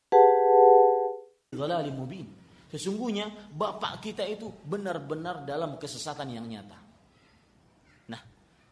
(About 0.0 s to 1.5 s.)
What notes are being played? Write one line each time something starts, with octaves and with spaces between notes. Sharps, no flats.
G4 G#4 B4 F#5 A5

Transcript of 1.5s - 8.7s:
dhalalim mubin. Sesungguhnya bapak kita itu benar-benar dalam kesesatan yang nyata. Nah,